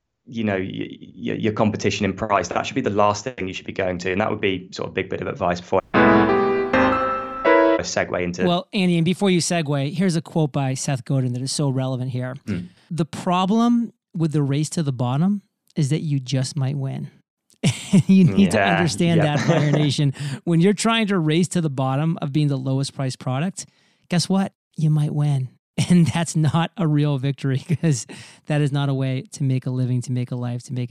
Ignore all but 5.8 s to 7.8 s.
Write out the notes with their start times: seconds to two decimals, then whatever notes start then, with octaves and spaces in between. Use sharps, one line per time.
5.94 C2 A2 G#3 B3 E4 B4
6.29 G4
6.73 G#1 D#2 C4 C5
6.92 E6
7.45 E4 A#4 B4 C#5 E5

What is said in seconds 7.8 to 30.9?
i segue into well andy and before you segue here's a quote by seth godin that is so relevant here mm. the problem with the race to the bottom is that you just might win you need yeah, to understand yeah. that fire nation when you're trying to race to the bottom of being the lowest price product guess what you might win and that's not a real victory because that is not a way to make a living, to make a life, to make